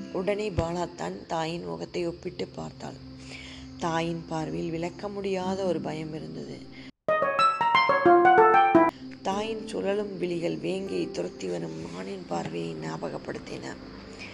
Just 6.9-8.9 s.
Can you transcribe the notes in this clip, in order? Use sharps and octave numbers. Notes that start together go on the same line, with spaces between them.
D#5
C#5
E6
A#5
C6
C#5
F4
F#5
A4
G5
E4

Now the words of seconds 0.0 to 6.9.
உடனே பாலா தன் தாயின் முகத்தை ஒப்பிட்டு பார்த்தாள். தாயின் பார்வையில் விளக்க முடியாத ஒரு பயம் இருந்தது.